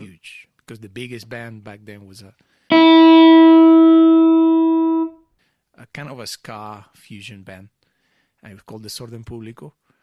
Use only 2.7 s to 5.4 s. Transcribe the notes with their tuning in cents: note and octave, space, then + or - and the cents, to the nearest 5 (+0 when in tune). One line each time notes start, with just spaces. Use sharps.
E4 -20